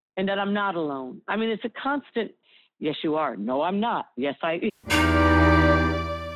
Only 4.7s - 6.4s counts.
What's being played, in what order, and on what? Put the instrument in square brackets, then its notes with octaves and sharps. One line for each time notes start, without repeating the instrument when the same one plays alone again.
[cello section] E2 [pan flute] D#4 [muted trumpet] G4 [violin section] D5